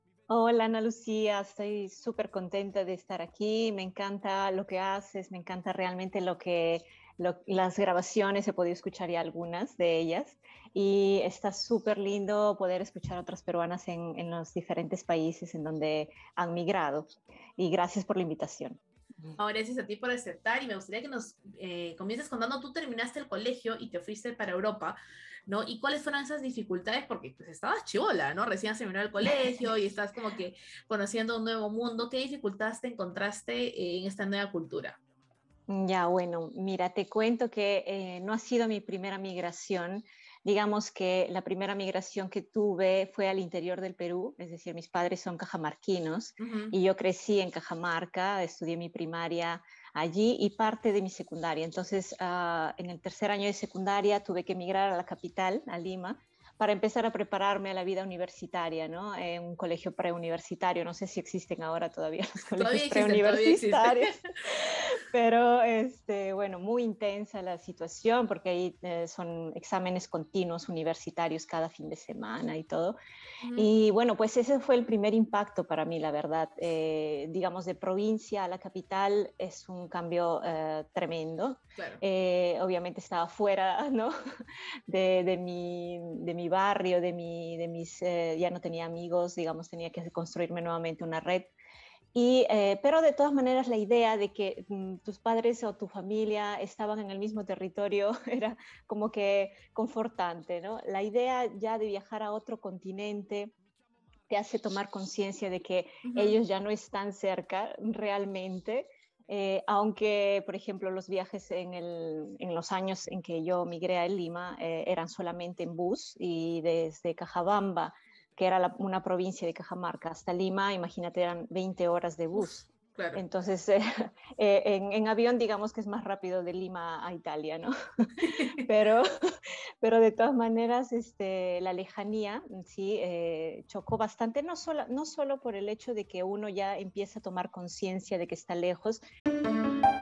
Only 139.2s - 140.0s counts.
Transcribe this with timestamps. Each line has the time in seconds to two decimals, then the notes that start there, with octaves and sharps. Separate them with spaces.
139.26 D4
139.44 A3
139.64 C#4
139.83 G5